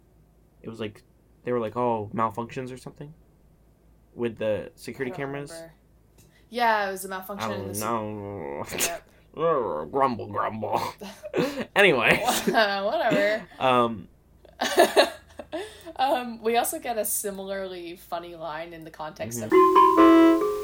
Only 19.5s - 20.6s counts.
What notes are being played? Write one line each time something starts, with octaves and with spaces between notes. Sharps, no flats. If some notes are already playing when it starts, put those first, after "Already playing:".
E4 F#4 C6
G4 B5 C6
E4 G#4 C5 C6
G#4